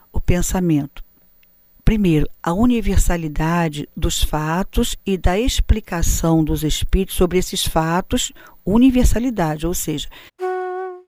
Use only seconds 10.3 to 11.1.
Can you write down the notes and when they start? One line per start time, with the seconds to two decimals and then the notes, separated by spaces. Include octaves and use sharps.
10.40 F#4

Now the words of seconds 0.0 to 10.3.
o pensamento. Primeiro, a universalidade dos fatos e da explicação dos espíritos sobre esses fatos, universalidade, ou seja,